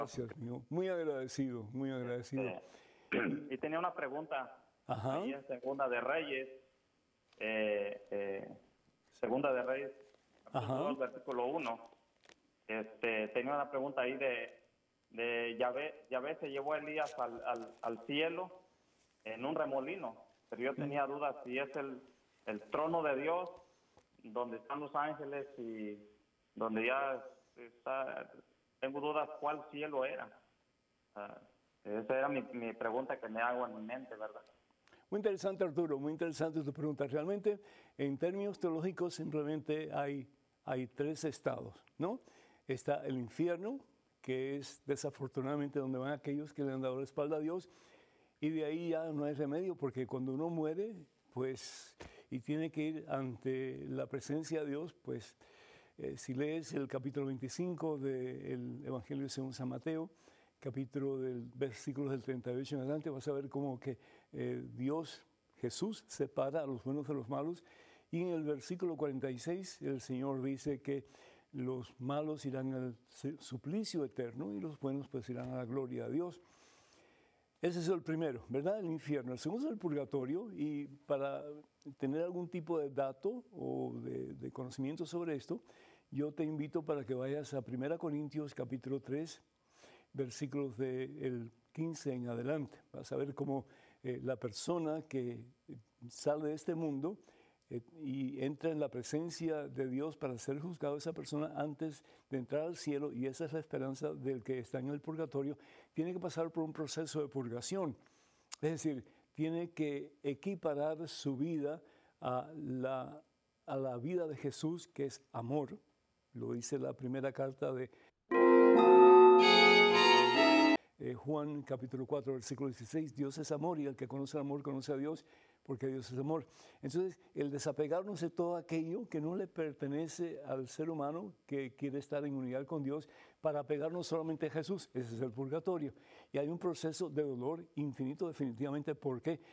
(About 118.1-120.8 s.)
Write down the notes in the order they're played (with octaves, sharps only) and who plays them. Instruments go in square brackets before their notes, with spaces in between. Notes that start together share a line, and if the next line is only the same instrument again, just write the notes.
[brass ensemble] G#3 C4 [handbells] F4 A#4
[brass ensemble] F3 C4 F#4 [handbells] A#3 A5 D#6
[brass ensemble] F2 F#3 [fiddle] G#4 F#5
[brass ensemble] B2 [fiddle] F4 A#5
[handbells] C#4 D#4 G#4 [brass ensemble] E4 [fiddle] E5